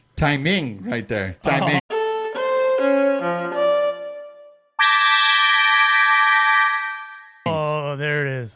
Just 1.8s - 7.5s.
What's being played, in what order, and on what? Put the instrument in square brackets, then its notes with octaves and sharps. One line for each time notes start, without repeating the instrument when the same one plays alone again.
[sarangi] A4
C5
C#4
F3
D5
[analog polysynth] A5 D6 G6 G#6 A#6 B6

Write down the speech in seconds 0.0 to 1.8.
Timing right there. Timing.